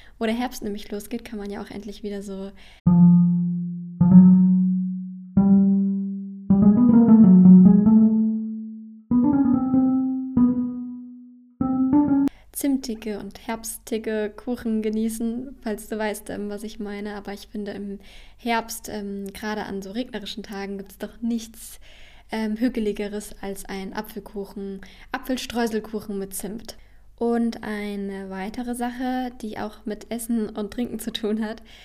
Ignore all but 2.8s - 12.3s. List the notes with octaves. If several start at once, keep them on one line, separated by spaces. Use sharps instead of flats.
F3
F3
F#3
G3
G3
G#3
B3
B3
A#3
A3
F#3
F#3
G#3
A3
B3
D4
C#4
B3
C4
C4
B3
C4
D4
C#4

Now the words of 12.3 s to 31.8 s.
zimtige und herbstige Kuchen genießen, falls du weißt, ähm, was ich meine. Aber ich finde, im Herbst, ähm, gerade an so regnerischen Tagen, gibt es doch nichts ähm, Hügeligeres als ein Apfelkuchen, Apfelstreuselkuchen mit Zimt. Und eine weitere Sache, die auch mit Essen und Trinken zu tun hat,